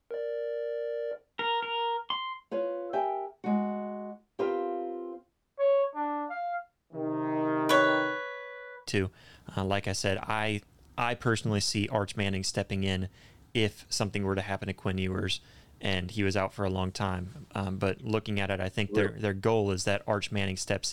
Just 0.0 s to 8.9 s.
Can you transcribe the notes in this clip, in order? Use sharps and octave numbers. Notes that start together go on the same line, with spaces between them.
A#4 D5
A#4
A#4
C6
F4 B4 C#5
G4 A#4 E5 G5 G#5
G#3 F#4
C4 F4 G4 A#4 B4 F5
C#5
D4
F5
C3 D#3
B4 C#5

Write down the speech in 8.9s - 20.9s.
to. Uh, like I said, I I personally see Arch Manning stepping in if something were to happen to Quinn Ewers and he was out for a long time. Um, but looking at it, I think their their goal is that Arch Manning steps